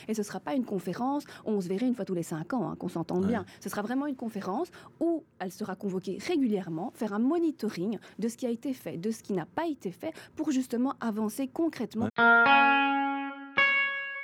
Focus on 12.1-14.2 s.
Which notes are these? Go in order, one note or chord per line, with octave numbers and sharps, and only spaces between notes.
A#3
C#4
C#5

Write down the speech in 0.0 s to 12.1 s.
Et ce ne sera pas une conférence où on se verrait une fois tous les cinq ans, hein, qu'on s'entende bien. Ce sera vraiment une conférence où elle sera convoquée régulièrement, faire un monitoring de ce qui a été fait, de ce qui n'a pas été fait, pour justement avancer concrètement.